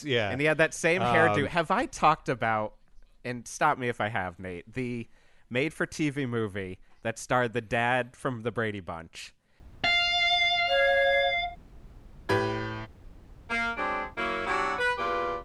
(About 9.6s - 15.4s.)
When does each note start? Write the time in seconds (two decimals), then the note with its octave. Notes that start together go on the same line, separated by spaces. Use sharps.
9.84 F5
10.69 C#5
12.29 A2 G4 B4 G#6
13.50 A#3
13.77 F#3 G#3 C4 D4
14.18 F#3 A#3 E4
14.47 B2 F#3 D4 E4 F#4 G4
14.79 B4
14.98 E2 A#2 F4 G4 B4